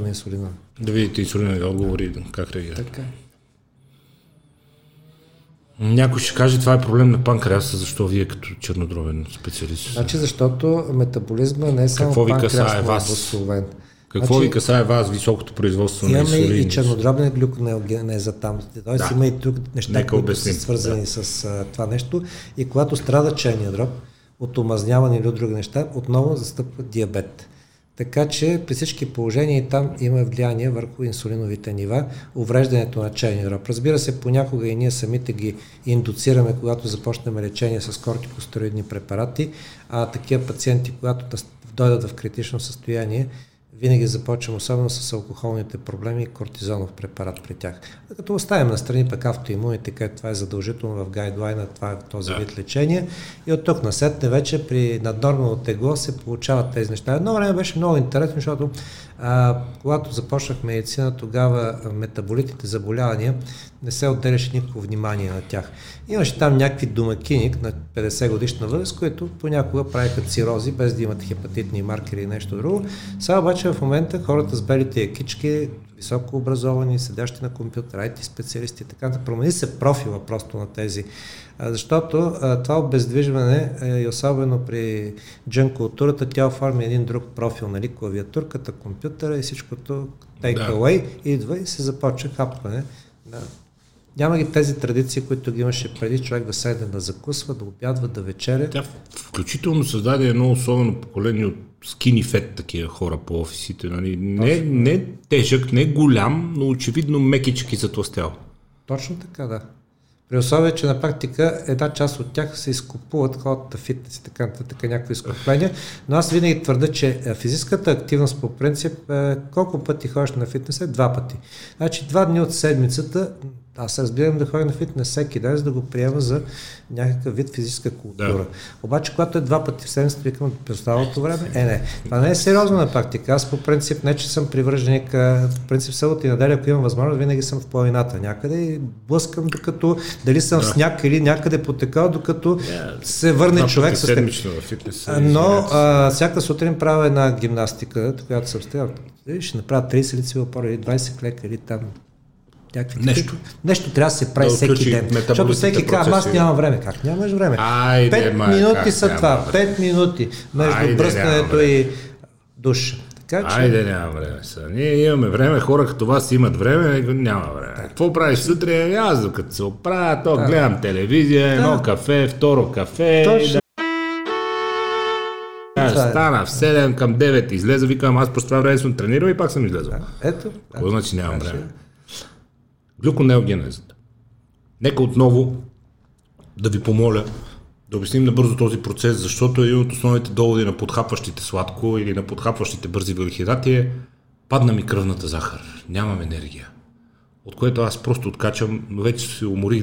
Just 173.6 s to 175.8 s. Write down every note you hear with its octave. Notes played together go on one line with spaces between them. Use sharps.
E4
F#4 A4